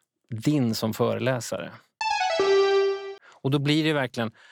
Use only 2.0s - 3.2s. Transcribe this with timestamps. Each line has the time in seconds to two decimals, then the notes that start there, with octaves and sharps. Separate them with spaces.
2.01 A5
2.10 G#5
2.20 F#5
2.30 E5
2.39 G4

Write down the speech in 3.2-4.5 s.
Och då blir det verkligen,